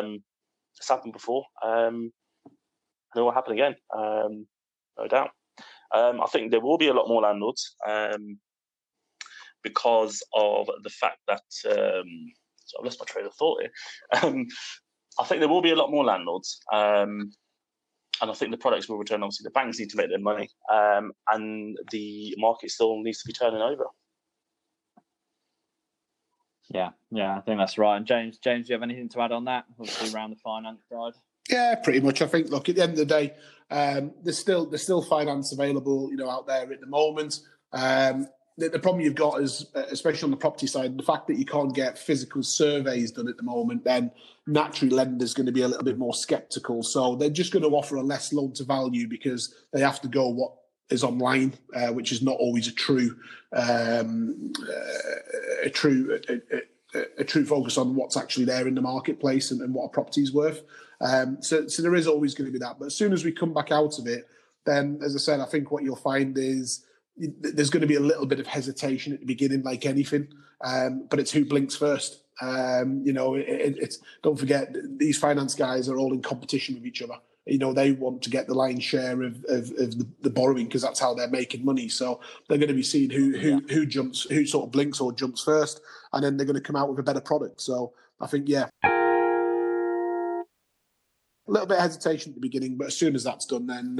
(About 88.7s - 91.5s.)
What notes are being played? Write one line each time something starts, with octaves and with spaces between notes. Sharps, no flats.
F4 G#4 A#4 G5 G#5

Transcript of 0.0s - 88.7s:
It's happened before, and it will happen again, no doubt. I think there will be a lot more landlords um, because of the fact that um, so I've lost my train of thought here. Um, I think there will be a lot more landlords, um, and I think the products will return. Obviously, the banks need to make their money, um, and the market still needs to be turning over. Yeah, yeah, I think that's right. And James, James, do you have anything to add on that? Obviously, around the finance side. Yeah, pretty much. I think. Look, at the end of the day, um, there's still there's still finance available, you know, out there at the moment. Um, the, the, problem you've got is, especially on the property side, the fact that you can't get physical surveys done at the moment. Then naturally, lenders going to be a little bit more sceptical. So they're just going to offer a less loan to value because they have to go what is online, uh, which is not always a true um, uh, a true a, a, a, true focus on what's actually there in the marketplace and, and what a property is worth. Um, so, so there is always going to be that. But as soon as we come back out of it, then as I said, I think what you'll find is there's going to be a little bit of hesitation at the beginning, like anything. Um, but it's who blinks first. Um, you know, it, it's don't forget these finance guys are all in competition with each other you know they want to get the lion's share of, of, of the, the, borrowing because that's how they're making money so they're going to be seeing who who yeah. who jumps who sort of blinks or jumps first and then they're going to come out with a better product so i think yeah